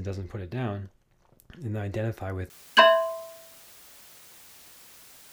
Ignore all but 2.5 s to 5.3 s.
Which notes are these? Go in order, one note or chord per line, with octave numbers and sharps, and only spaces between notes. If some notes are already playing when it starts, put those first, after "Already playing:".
E5 B5 C6 G6 G#6 F#7